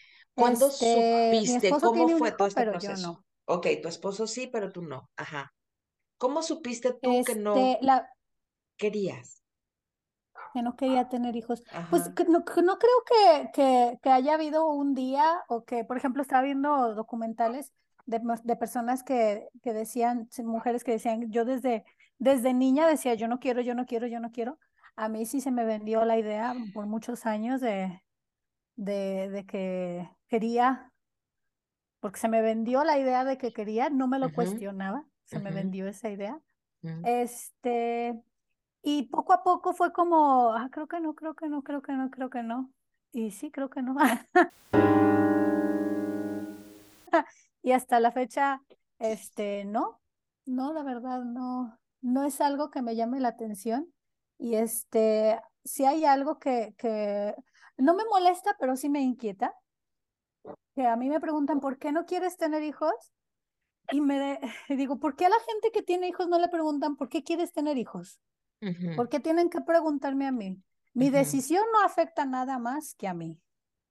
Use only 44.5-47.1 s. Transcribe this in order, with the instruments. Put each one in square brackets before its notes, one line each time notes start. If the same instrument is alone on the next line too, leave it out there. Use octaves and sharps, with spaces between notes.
[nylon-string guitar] G#2 G3 G#3 D4 E4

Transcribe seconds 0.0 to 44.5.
¿Cuándo Este, supiste cómo fue todo este pero yo proceso? no. Ok, tu esposo sí, pero tú no. Ajá. ¿Cómo supiste tú que no Este, la, querías? que no quería tener hijos. Pues que no, que no creo que, que, que haya habido un día o que, por ejemplo, estaba viendo documentales de, de personas que, que decían, mujeres que decían, yo desde, desde niña decía, yo no quiero, yo no quiero, yo no quiero. A mí sí se me vendió la idea por muchos años de, de, de que quería, porque se me vendió la idea de que quería, no me lo cuestionaba, se me vendió esa idea. Este, y poco a poco fue como, ah, creo que no, creo que no, creo que no, creo que no. Y sí, creo que no.